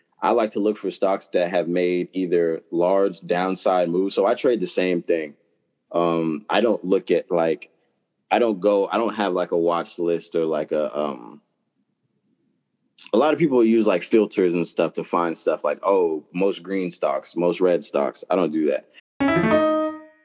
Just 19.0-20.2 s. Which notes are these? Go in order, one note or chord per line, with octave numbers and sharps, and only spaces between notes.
C#4
E4
F3
A3
D#4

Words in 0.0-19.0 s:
I like to look for stocks that have made either large downside moves. So I trade the same thing. Um, I don't look at like, I don't go, I don't have like a watch list or like a, um, a lot of people use like filters and stuff to find stuff like, oh, most green stocks, most red stocks. I don't do that.